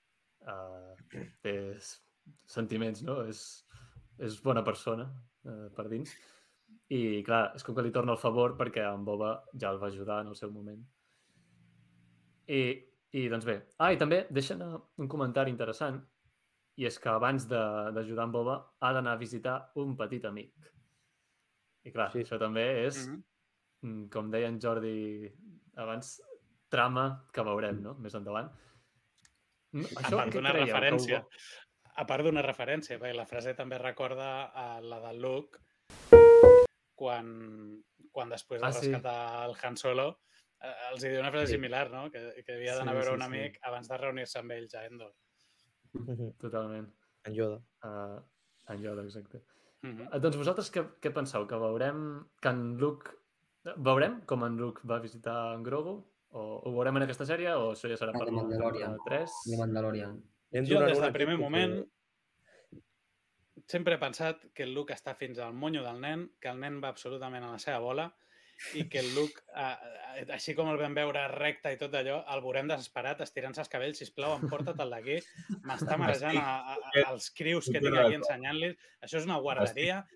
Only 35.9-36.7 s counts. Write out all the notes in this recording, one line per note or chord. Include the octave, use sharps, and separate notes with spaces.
A#4
B4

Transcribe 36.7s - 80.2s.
quan, quan després de Ah, sí. rescatar el Han Solo eh, els hi diu una frase Sí. similar, no? Que, que havia d'anar Sí, a veure sí, un sí. amic abans de reunir-se amb ells a Endor. Totalment. En Yoda. Uh, en Yoda, exacte. Mhm. Eh, Doncs vosaltres què, què penseu? Que veurem que en Luke... Veurem com en Luke va visitar en Grogu? O ho veurem en aquesta sèrie o això ja serà per de la Mandalorian. temporada 3? De Mandalorian. Jo, des del primer moment, que- sempre he pensat que el Luke està fins al monyo del nen, que el nen va absolutament a la seva bola i que el Luke, eh, així com el vam veure recte i tot allò, el veurem desesperat, estirant-se els cabells, sisplau, emporta't-el d'aquí, m'està marejant a, a, a, als crius que tinc aquí ensenyant-los, això és una guarderia